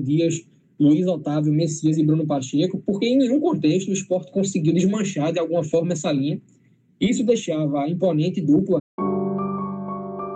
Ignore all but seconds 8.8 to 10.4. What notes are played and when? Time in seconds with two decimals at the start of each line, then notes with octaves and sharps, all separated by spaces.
8.98 G2 D3 F#3 C#6
9.38 D6
9.58 C#6
9.88 C#6
10.19 D6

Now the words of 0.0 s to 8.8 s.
Dias, Luiz Otávio, Messias e Bruno Pacheco, porque em nenhum contexto o esporte conseguiu desmanchar de alguma forma essa linha isso deixava a imponente dupla